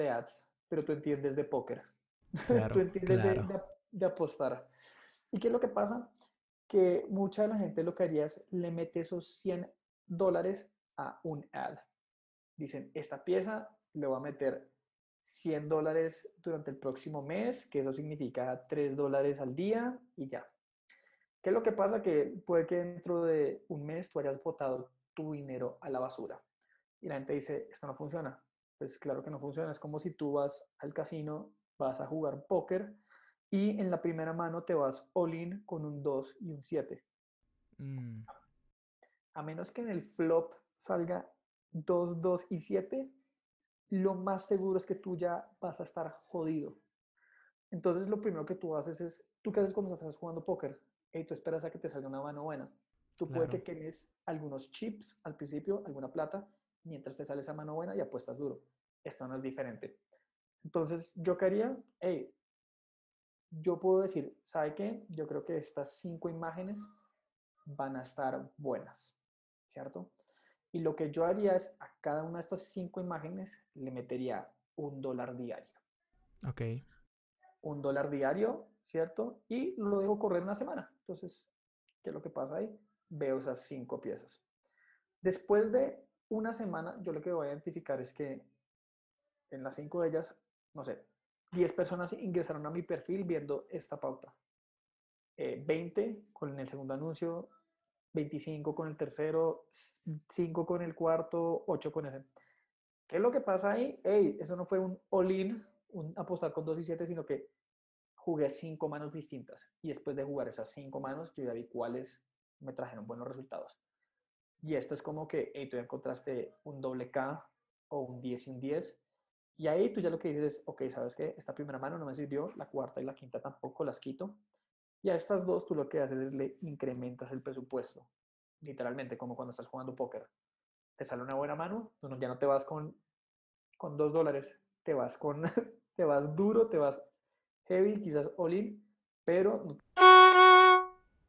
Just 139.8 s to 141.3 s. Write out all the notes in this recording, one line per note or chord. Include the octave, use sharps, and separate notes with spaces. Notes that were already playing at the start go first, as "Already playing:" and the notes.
F#4
F#4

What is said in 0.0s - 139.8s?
de ads, pero tú entiendes de póker. tú entiendes de, de, apostar. ¿Y qué es lo que pasa? Que mucha de la gente lo que haría es le mete esos 100 dólares a un ad. Dicen, esta pieza le voy a meter 100 dólares durante el próximo mes, que eso significa 3 dólares al día y ya. ¿Qué es lo que pasa? Que puede que dentro de un mes tú hayas botado tu dinero a la basura. Y la gente dice, esto no funciona. Pues claro que no funciona. Es como si tú vas al casino, vas a jugar póker y en la primera mano te vas all-in con un 2 y un 7. Mm. A menos que en el flop salga 2, 2 y 7, lo más seguro es que tú ya vas a estar jodido. Entonces lo primero que tú haces es, ¿tú qué haces cuando estás jugando póker? Y tú esperas a que te salga una mano buena. Tú puedes que tienes algunos chips al principio, alguna plata, mientras te sale esa mano buena y apuestas duro. Esto no es diferente. Entonces, yo quería, hey, yo puedo decir, ¿sabe qué? Yo creo que estas cinco imágenes van a estar buenas, ¿cierto? Y lo que yo haría es a cada una de estas cinco imágenes le metería un dólar diario. Ok. Un dólar diario, ¿cierto? Y lo dejo correr una semana. Entonces, ¿qué es lo que pasa ahí? Veo esas cinco piezas. Después de una semana, yo lo que voy a identificar es que en las cinco de ellas, no sé, 10 personas ingresaron a mi perfil viendo esta pauta. 20 eh, con el segundo anuncio, 25 con el tercero, 5 con el cuarto, 8 con ese. ¿Qué es lo que pasa ahí? Eso no fue un all-in, un apostar con 2 y 7, sino que jugué 5 manos distintas. Y después de jugar esas 5 manos, yo ya vi cuáles me trajeron buenos resultados. Y esto es como que, hey, tú encontraste un doble K o un 10 y un 10. Y ahí tú ya lo que dices es, ok, ¿sabes qué? Esta primera mano no me sirvió, la cuarta y la quinta tampoco las quito. Y a estas dos tú lo que haces es le incrementas el presupuesto. Literalmente, como cuando estás jugando póker. Te sale una buena mano, tú ya no te vas con, con dos dólares, te vas con, te vas duro, te vas heavy, quizás all in, pero